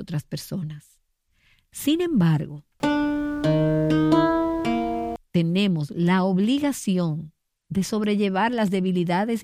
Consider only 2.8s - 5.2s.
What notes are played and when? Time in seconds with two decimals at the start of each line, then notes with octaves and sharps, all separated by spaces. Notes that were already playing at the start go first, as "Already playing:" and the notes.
2.83 D4
3.44 D#3
3.90 D#4
4.12 E4
4.65 A#3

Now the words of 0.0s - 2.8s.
otras personas. Sin embargo,